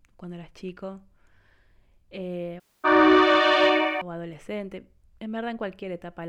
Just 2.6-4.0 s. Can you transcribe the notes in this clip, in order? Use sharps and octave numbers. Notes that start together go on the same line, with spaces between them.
D#4 F#4 D5